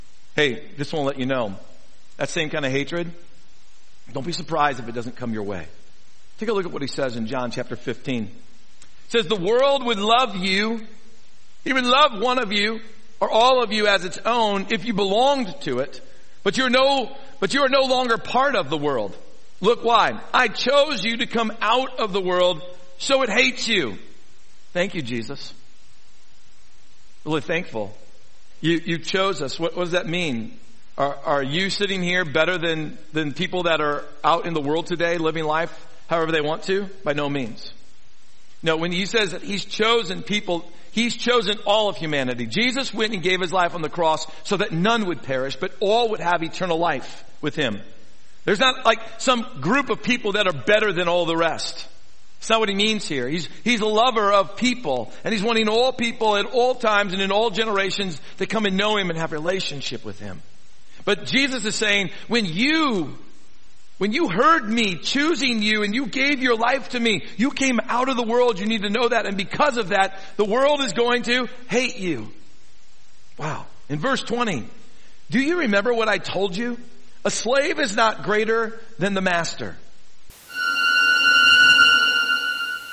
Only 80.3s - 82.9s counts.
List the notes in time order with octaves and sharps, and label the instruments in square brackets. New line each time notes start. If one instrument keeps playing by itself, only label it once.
[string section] F6 F#6